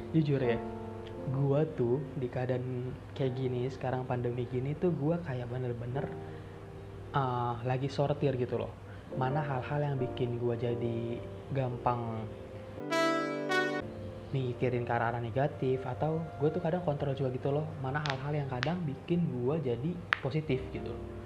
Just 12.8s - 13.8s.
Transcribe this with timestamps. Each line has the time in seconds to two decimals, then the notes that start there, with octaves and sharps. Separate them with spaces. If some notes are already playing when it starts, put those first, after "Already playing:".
Already playing: D3 G3 B3
12.91 E4
13.49 F#4